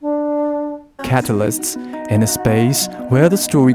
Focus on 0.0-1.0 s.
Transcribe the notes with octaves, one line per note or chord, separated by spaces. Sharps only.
D4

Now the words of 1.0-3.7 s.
catalysts in a space where the story